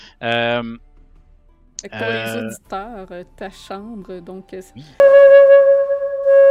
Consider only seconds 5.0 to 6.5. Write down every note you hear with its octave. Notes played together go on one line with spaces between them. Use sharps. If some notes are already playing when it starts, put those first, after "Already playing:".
Already playing: C#5
C#5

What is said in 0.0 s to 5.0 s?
Euh, Pour les Euh, auditeurs, euh, ta chambre, donc, euh, Oui.